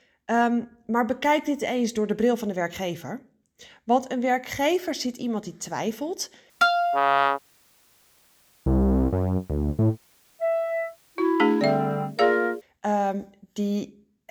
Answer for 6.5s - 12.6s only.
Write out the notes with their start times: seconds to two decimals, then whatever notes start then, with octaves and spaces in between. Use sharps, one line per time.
6.61 F5 F6
6.95 C#3
8.66 C2
9.13 F#2
9.50 D2
9.79 A2
10.41 E5
11.18 E4 F#4
11.40 A3 D4 G#4
11.61 D3 G3 C4 D5 E5
12.19 A#3 F4 G#4 A#4 D5 F5